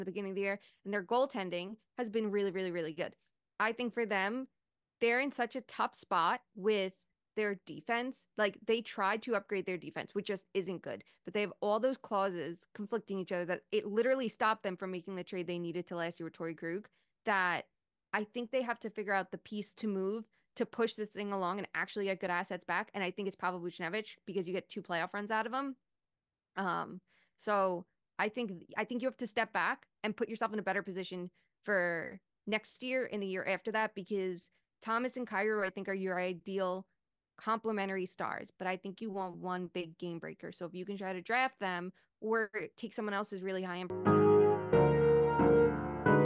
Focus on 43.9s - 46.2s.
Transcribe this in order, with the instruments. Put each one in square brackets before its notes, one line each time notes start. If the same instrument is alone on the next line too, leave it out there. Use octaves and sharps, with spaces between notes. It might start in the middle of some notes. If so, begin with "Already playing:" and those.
Already playing: [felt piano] G#2 F#3
[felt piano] G#2 D#3 F#3 [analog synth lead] G#4
[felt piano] D2 D3 F3 [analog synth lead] A#4
[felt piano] D2 D3 F3
[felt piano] D3 G#3 D#4 F#4 [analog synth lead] B4